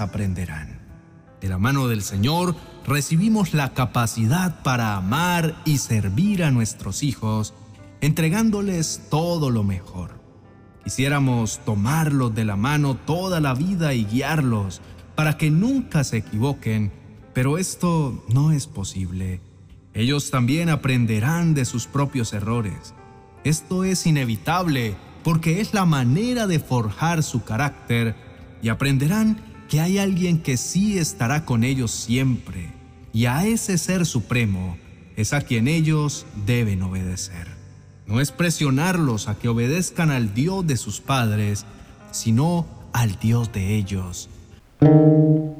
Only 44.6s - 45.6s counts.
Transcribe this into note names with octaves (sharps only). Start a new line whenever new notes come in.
D3 D#3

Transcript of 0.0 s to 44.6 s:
aprenderán. De la mano del Señor recibimos la capacidad para amar y servir a nuestros hijos, entregándoles todo lo mejor. Quisiéramos tomarlos de la mano toda la vida y guiarlos para que nunca se equivoquen, pero esto no es posible. Ellos también aprenderán de sus propios errores. Esto es inevitable porque es la manera de forjar su carácter y aprenderán que hay alguien que sí estará con ellos siempre y a ese ser supremo es a quien ellos deben obedecer. No es presionarlos a que obedezcan al Dios de sus padres, sino al Dios de ellos.